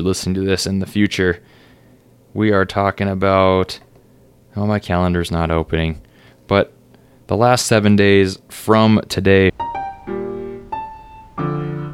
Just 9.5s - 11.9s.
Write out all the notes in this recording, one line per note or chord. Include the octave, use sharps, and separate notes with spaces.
A#5
G5
A#2 G3
A5
F2 D3 F3 D6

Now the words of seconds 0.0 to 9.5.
you're listening to this in the future, we are talking about. Oh, my calendar's not opening. But the last seven days from today,